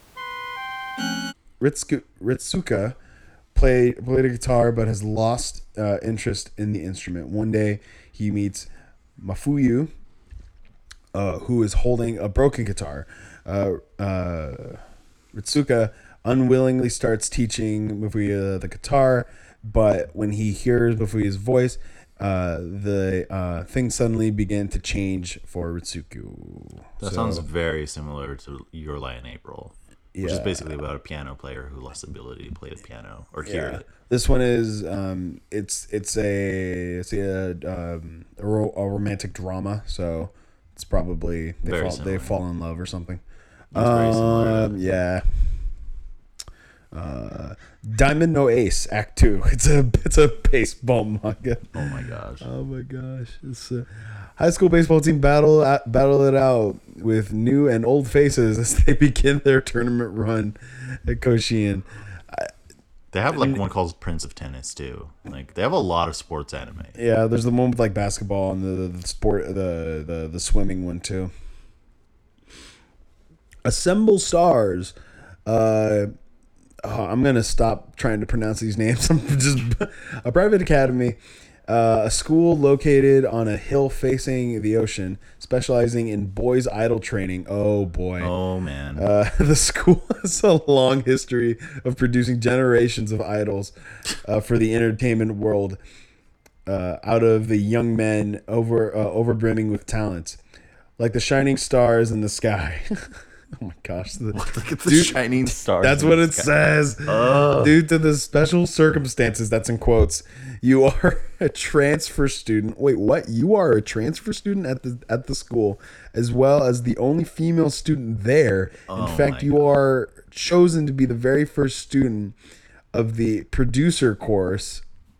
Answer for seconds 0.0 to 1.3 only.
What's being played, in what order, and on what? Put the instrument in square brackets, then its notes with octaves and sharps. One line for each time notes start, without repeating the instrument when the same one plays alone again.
[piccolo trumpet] B4 [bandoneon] C6
[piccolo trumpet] G5
[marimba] F3 A3 C4 [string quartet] C#4 F#6 G6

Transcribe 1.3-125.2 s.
Ritsuka, Ritsuka played played a guitar but has lost uh, interest in the instrument. One day he meets Mafuyu, uh, who is holding a broken guitar. Uh, uh, Ritsuka unwillingly starts teaching Mafuyu the guitar, but when he hears Mafuyu's voice, uh, the uh, things suddenly begin to change for Ritsuka. That So, sounds very similar to Your Lie in April, which is basically about a piano player who lost the ability to play the piano or hear yeah. it. This one is um, it's it's a it's a, um, a, ro- a romantic drama, so it's probably they Very fall similar. they fall in love or something. That's very similar. Um, yeah. Uh, Diamond No Ace Act Two. It's a it's a baseball manga. Oh my gosh. Oh my gosh! It's a high school baseball team battle at, battle it out with new and old faces as they begin their tournament run at Koshien. They have like one called Prince of Tennis too. Like they have a lot of sports anime. Yeah, there's the one with like basketball and the, the sport the, the the swimming one too. Ensemble Stars. Uh, oh, I'm gonna stop trying to pronounce these names. I'm just a private academy, uh, a school located on a hill facing the ocean, specializing in boys' idol training. Oh boy. Oh man. Uh, the school has a long history of producing generations of idols uh, for the entertainment world. Uh, out of the young men over uh, overbrimming with talent, like the shining stars in the sky. oh my gosh! The- Look at the Dude, shining star. that's what it says. Due to the special circumstances, that's in quotes, you are a transfer student. Wait, what? You are a transfer student at the at the school, as well as the only female student there. In Oh fact, my you are chosen to be the very first student of the producer course.